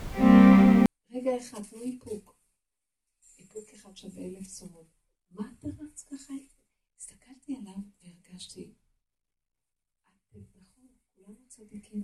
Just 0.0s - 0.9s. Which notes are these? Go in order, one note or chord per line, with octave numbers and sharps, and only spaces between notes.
G3 A#3 C4 G4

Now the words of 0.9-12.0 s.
רגע אחד, תנו איפוק. איפוק אחד שווה אלף צומות. מה אתה רץ ככה? הסתכלתי עליו והרגשתי, כולנו צדיקים,